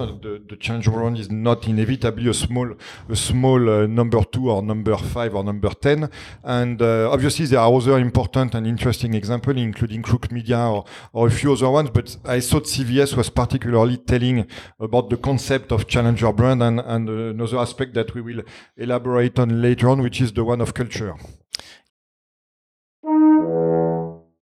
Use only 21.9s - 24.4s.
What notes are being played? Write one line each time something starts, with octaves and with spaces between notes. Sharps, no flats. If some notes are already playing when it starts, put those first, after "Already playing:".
D#4
E2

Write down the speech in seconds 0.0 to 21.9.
The, the change around is not inevitably a small, a small uh, number two or number five or number 10. And uh, obviously there are other important and interesting examples, including Crook Media or, or a few other ones. But I thought CVS was particularly telling about the concept of challenger brand and, and another aspect that we will elaborate on later on, which is the one of culture.